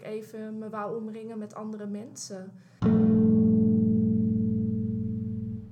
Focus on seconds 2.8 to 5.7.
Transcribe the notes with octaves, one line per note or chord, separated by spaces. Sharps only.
A#1 G2 A3